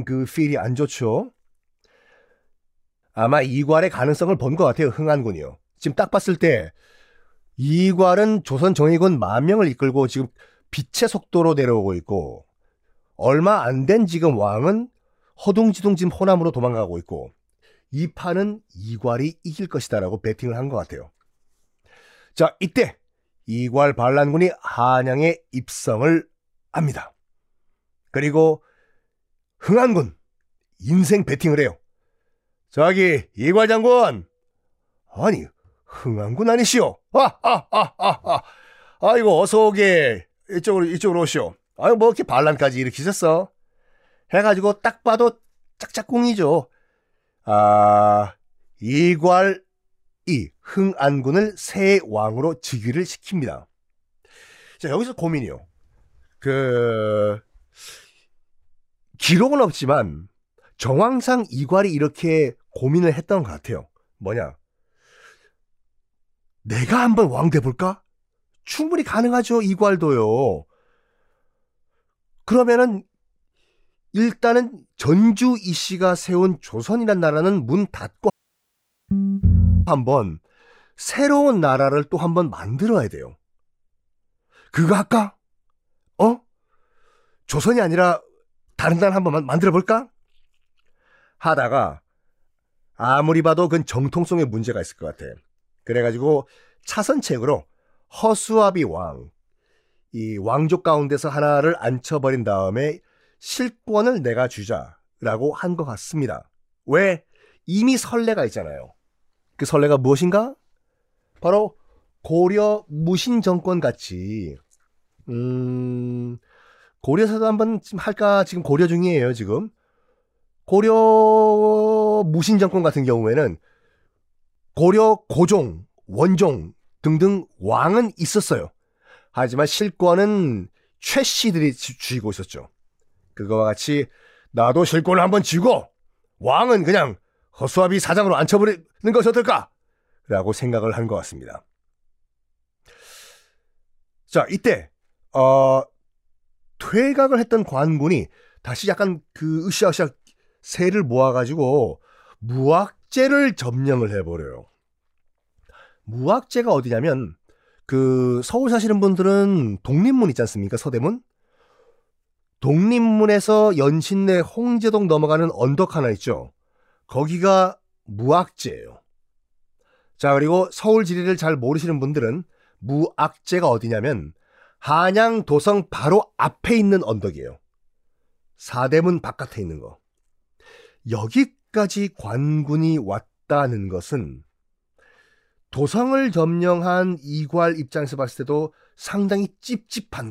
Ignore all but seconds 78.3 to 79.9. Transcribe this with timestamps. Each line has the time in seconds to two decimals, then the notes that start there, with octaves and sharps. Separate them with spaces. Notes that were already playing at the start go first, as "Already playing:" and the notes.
79.11 G3
79.43 A1 F2 A2